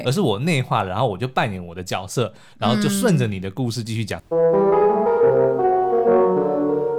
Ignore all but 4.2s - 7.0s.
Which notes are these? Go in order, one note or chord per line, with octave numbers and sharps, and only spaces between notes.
E3
G3
G#4
A3
A#4
C3
F#4
A#3
F#3
D3
A#4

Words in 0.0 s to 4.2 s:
而是我内化，然后我就扮演我的角色，然后就顺着你的故事继续讲。